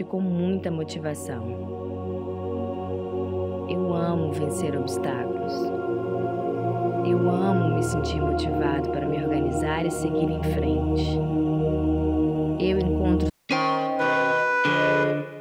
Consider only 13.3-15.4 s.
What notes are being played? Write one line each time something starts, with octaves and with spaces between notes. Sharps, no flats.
D#3 C#4 C5 G5
B2 D#3 B4
F2 D3 G#3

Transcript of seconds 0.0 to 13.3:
com muita motivação. Eu amo vencer obstáculos. Eu amo me sentir motivado para me organizar e seguir em frente. Eu encontro